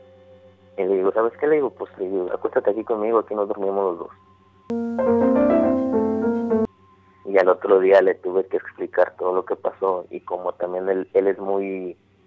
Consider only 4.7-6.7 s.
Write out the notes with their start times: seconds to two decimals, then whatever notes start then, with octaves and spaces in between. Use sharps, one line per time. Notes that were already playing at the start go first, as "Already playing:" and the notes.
Already playing: A#3 A#4
4.98 C5
5.06 A#3 A#4
5.21 C4 C5
5.35 D4 D5
5.50 E4 E5
5.63 C4 C5
5.93 A3 A4
6.21 A#3 A#4
6.50 A3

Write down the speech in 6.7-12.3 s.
Y al otro día le tuve que explicar todo lo que pasó y como también él, es muy,